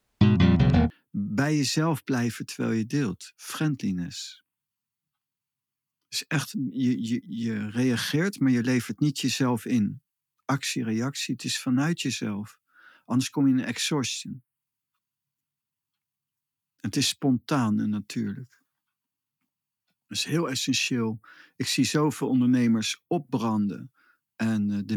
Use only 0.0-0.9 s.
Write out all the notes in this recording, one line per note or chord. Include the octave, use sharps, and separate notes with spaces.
G#2 B2
F2 A#2 G3
B1 E2 C#3 F#3
D#1 E2 F#3 A#3